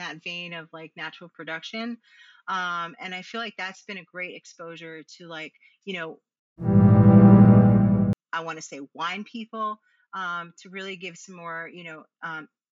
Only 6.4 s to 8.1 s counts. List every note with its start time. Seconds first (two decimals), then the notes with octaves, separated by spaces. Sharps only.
6.62 A#1 G#2 E3 G3 G#3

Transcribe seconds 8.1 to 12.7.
I want to say wine people um, to really give some more, you know, um,